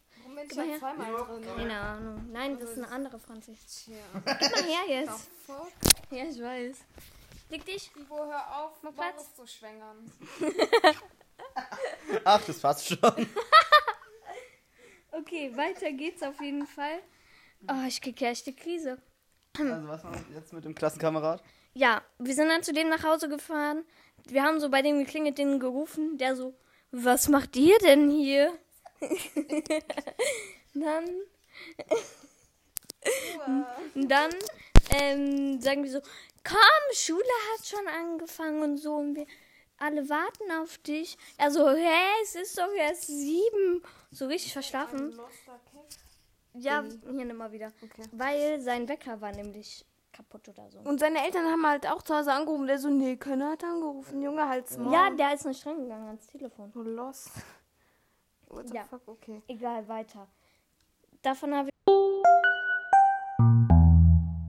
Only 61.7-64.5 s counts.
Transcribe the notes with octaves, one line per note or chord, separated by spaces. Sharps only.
G4
F5
F#6
G5
A#2
E2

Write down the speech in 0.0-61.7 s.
bin ich mal ja zweimal drin? keine Ahnung. Nein, das ist eine andere Franzi. Tja. Gib mal her jetzt. Ja, ich weiß. Leg dich. Ivo, hör auf, Mach Platz. zu schwängern. Ach, das passt schon. Okay, weiter geht's auf jeden Fall. Oh, ich krieg ja echt die Krise. Also, was war jetzt mit dem Klassenkamerad? Ja, wir sind dann zu dem nach Hause gefahren. Wir haben so bei dem geklingelt, den gerufen. Der so, was macht ihr denn hier? dann, dann ähm, sagen wir so, komm, Schule hat schon angefangen und so und wir alle warten auf dich. Er so, hä, es ist doch erst sieben. So richtig verschlafen. Ja, hier nimm mal wieder. Okay. Weil sein Wecker war nämlich kaputt oder so. Und seine Eltern haben halt auch zu Hause angerufen. Der so, nee, Könner hat angerufen. Junge, halt's mal. Ja, der ist nicht rangegangen ans Telefon. So lost. What the Ja. fuck, okay. Egal, weiter. Davon habe